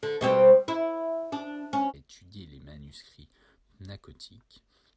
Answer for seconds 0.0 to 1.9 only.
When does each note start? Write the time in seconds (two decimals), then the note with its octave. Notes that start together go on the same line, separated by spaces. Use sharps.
0.03 D3
0.21 B2 G3 C4
0.68 E4
1.32 D4
1.73 C#4